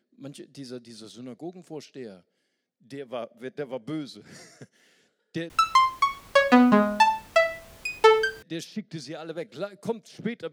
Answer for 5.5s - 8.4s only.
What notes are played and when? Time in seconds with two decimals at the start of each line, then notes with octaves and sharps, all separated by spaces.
5.59 E6
5.75 C6
6.02 C#6
6.35 C#5
6.52 B3
6.72 G#3
7.00 A5
7.36 E5
7.85 D#7
8.04 A4
8.23 G6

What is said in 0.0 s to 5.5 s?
manche, dieser, dieser Synagogenvorsteher, der war, der war böse. Der,